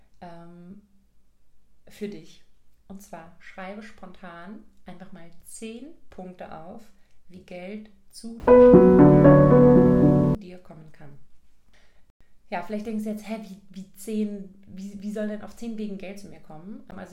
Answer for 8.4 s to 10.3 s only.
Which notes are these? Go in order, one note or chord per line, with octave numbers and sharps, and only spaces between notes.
B3 B4
F#3
D3
D3 C#5
B3
F#3
D3